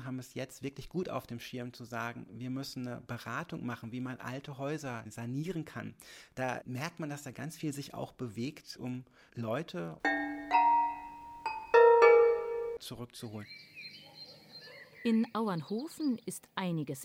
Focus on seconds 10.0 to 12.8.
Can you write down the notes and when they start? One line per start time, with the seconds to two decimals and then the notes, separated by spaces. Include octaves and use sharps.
10.05 D4 E5 G5
10.51 F5 F#5 A5 A#5
11.46 A5
11.74 A#4 B4 D#5 E5 A#5
12.02 G#4 A#4 B4 D#5 G#5